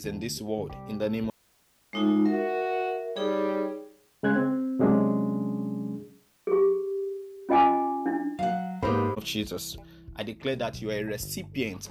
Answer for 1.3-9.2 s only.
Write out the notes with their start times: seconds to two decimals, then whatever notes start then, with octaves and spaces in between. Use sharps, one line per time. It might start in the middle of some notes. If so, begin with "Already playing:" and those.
1.93 A2 G#3 D#4 F4
2.25 F#4 A#4 E5
3.16 G3 D#4 G#4 C#5
4.23 C#3 G#3 F#6 G#6
4.36 C4
4.79 C3 F#3 G#3 C#4 D4 G#4
6.47 G4 G#4
7.49 C#4 F4 D#5 G5 G#5 D6
8.06 D4 E4
8.39 F#3 F5 F#5
8.82 G#2 A#3 B3 G4 C5 B5